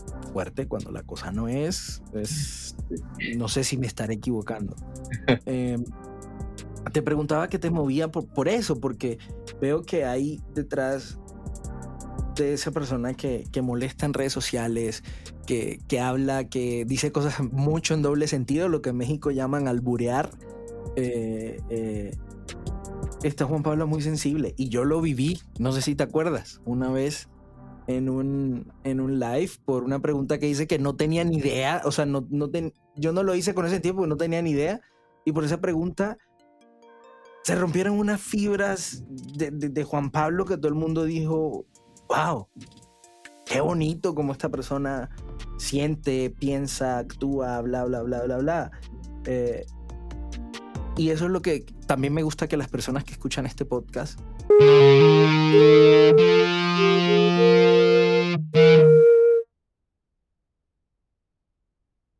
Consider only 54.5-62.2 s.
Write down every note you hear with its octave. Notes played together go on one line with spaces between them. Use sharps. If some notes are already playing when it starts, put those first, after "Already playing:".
Already playing: G#4
D3
C#3
D#3
G#4
A4
F3
G4
G#4
A#4
E3 A#4